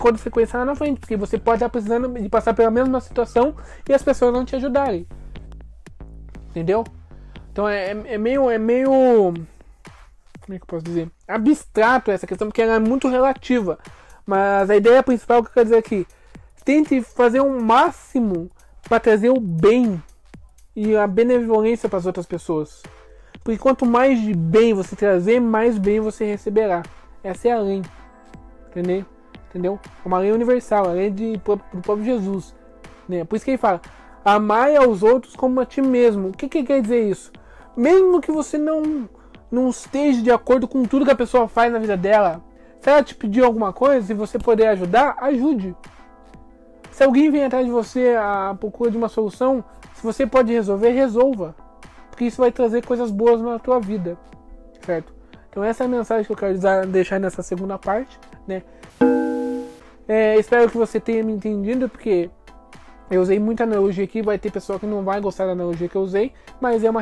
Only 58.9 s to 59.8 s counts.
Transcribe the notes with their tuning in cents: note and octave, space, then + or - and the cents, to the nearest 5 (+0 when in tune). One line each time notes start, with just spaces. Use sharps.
C4 -20 B4 -45